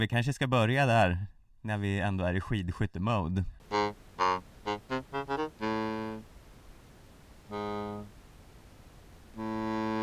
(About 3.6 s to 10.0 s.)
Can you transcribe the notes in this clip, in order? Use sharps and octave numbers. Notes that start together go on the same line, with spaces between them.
G#2
F#2
G#2
C3
C#3
C#3
D#3
A2
G#2
A2